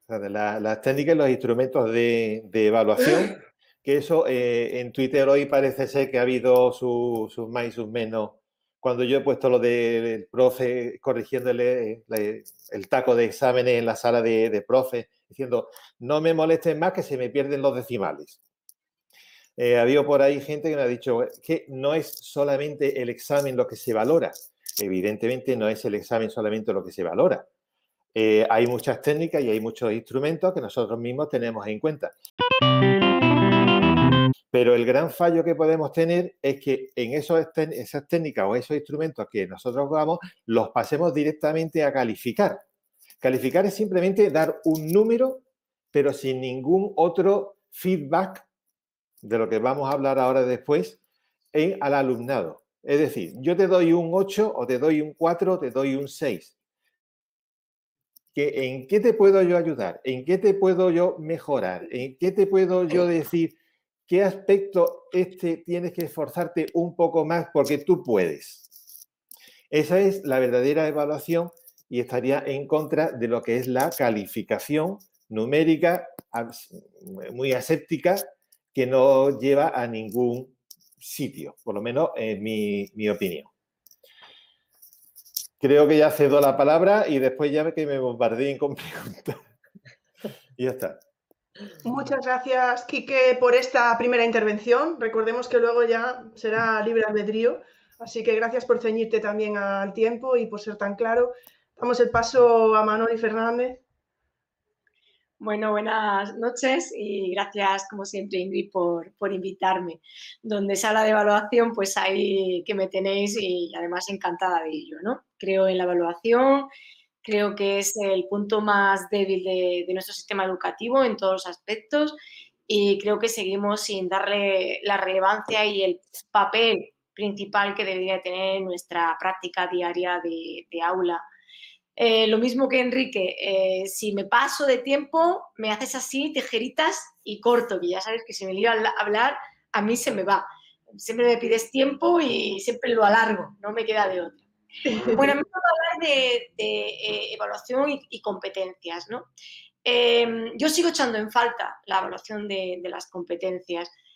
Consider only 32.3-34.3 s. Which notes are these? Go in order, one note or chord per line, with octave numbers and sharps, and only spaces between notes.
B4
C5
C3 D5
G3 G4
C4 F4
B2 E4
D4
E4
G3
E4
B3
F4
E2 E4
C3 E4
C5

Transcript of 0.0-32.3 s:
Las técnicas y los instrumentos de, evaluación, que eso eh, en Twitter hoy parece ser que ha habido sus más y sus menos cuando yo he puesto lo del profe corrigiéndole el taco de exámenes en la sala de, profe, diciendo, no me molesten más que se me pierden los decimales. Eh, ha habido por ahí gente que me ha dicho que no es solamente el examen lo que se valora. Evidentemente no es el examen solamente lo que se valora. Eh, hay muchas técnicas y hay muchos instrumentos que nosotros mismos tenemos en cuenta.